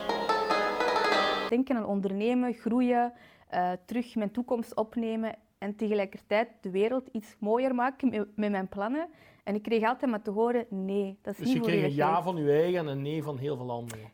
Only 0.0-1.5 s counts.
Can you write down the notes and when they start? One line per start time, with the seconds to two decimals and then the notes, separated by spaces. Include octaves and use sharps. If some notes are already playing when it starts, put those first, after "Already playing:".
Already playing: F3 G#3 C#4
0.09 A#4
0.29 A4
0.50 G3 B3 D#4 G#4
0.80 B4
0.88 A#4
0.96 A4
1.04 G#4
1.12 D#3 G3 C4 D#4 G4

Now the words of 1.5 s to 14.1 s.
denken aan ondernemen, groeien, uh, terug mijn toekomst opnemen en tegelijkertijd de wereld iets mooier maken met, met, mijn plannen. En ik kreeg altijd maar te horen, nee, dat is dus niet Dus je kreeg een ja van je eigen en een nee van heel veel anderen.